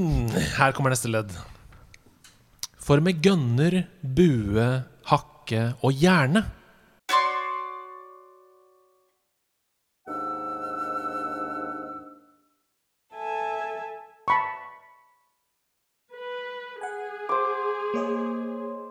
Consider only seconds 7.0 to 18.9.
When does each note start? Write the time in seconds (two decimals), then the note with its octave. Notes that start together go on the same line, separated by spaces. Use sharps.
7.09 F#4 C#5 D5 C6
10.08 D#2 G#2 D4 F#5 E6
13.13 A4 E5 G#5 A5
14.28 A5 B5 C#6
16.13 B4
16.81 G#4 F#5 G#5
17.29 C5 D6
17.94 A#3 C#5 D#5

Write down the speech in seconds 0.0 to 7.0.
Mm. Her kommer neste ledd. For med gønner, bue, hakke og hjerne